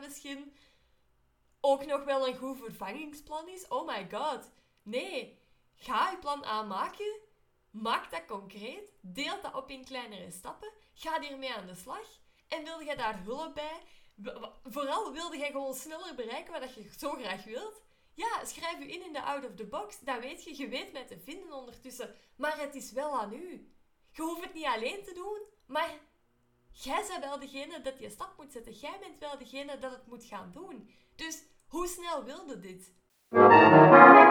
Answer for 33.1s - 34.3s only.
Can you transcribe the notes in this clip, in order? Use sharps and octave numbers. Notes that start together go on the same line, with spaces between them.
G#2 B2 A#3
A2 D#3 A5 A#5
D#3 E3 F#3
A#3 B3 C#4 F4
E4 G#4 G#5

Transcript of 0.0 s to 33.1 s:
misschien ook nog wel een goed vervangingsplan is. Oh my god. Nee, ga je plan aanmaken. Maak dat concreet. Deel dat op in kleinere stappen. Ga hiermee aan de slag. En wilde je daar hulp bij? Vooral wilde jij gewoon sneller bereiken wat je zo graag wilt? Ja, schrijf u in in de out of the box. Dat weet je. Je weet mij te vinden ondertussen. Maar het is wel aan u. Je hoeft het niet alleen te doen, maar jij bent wel degene dat je stap moet zetten. Jij bent wel degene dat het moet gaan doen. Dus hoe snel wilde dit?